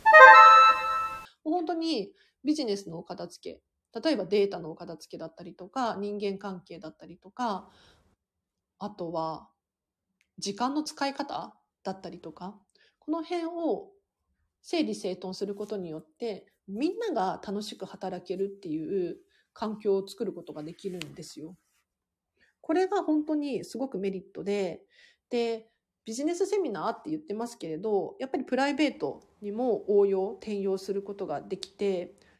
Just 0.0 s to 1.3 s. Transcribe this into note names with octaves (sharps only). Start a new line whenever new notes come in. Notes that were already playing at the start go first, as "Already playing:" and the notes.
A5
D#5
C5
A5
E6